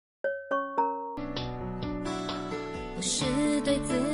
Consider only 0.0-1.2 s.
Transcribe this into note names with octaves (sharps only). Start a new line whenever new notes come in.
C#5
C#4 C#5 C#6
C#4 A#4 A#5